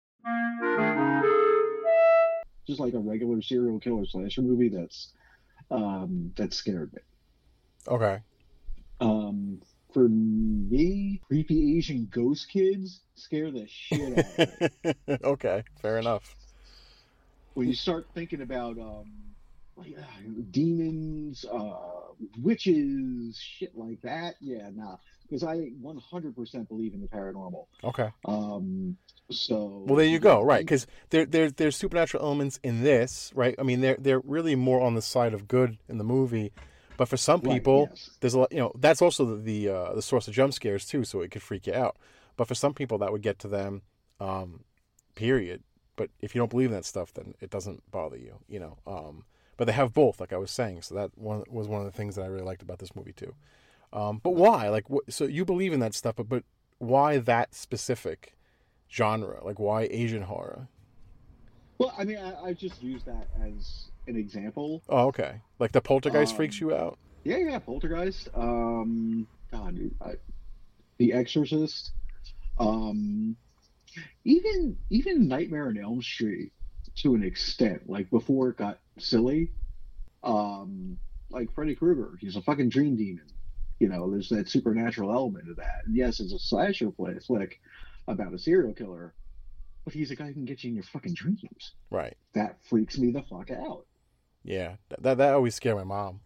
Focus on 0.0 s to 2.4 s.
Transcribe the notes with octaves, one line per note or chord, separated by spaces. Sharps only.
A#3
D4 F4 A#4
D#3 A3 D4 G#4
C#3 C#4 D#4
G#4 A4
E5